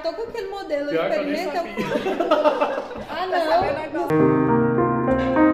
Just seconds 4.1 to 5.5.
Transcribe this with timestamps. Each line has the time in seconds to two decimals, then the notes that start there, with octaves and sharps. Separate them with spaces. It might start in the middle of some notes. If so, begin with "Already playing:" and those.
Already playing: D#3
4.20 C3
4.48 A#3
4.78 F4
5.07 C4
5.36 D#4